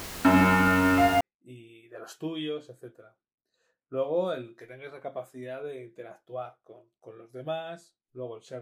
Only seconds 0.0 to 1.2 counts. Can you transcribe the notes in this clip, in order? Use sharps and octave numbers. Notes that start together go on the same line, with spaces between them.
F#2
F5